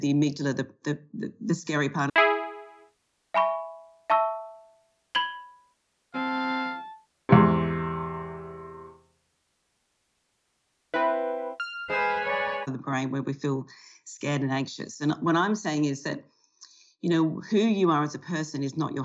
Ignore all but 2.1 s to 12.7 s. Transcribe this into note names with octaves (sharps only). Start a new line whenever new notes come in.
E4 G#4
E5 G#5 B5 C#6
E5 A5 C#6 E6
B5 G#6 F#7 G7
C4 F5 A5
E2 G#2 C3
C4 E4 B4
F6
G#3 B4 C5 G#5 B5
C#5 D5